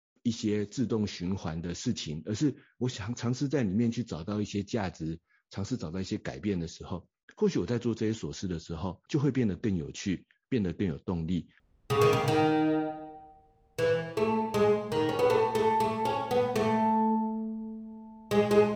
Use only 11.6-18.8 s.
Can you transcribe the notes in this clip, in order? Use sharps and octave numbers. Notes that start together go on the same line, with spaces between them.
C#3
D#3
C#3
D#3
E3
A3
G#3
D#3
C#4
B3
A3
A3
A3
C#4
B3
A3
G#3
G#3